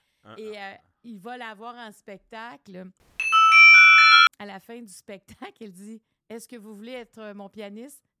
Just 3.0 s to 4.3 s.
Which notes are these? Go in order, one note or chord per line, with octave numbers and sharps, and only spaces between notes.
E7
E6
D7
F#6
A6
F6